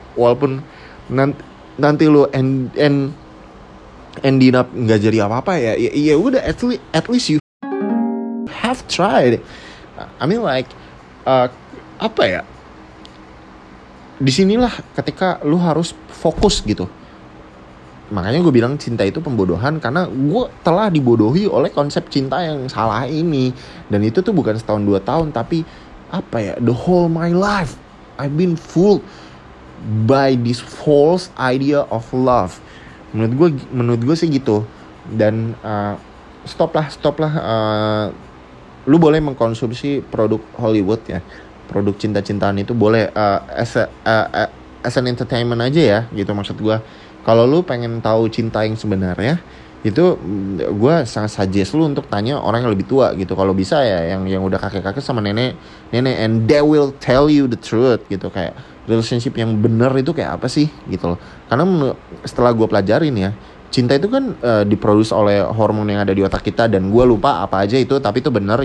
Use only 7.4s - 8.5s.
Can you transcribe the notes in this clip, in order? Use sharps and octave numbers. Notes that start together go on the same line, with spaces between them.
C#4
G4
G#3
A#3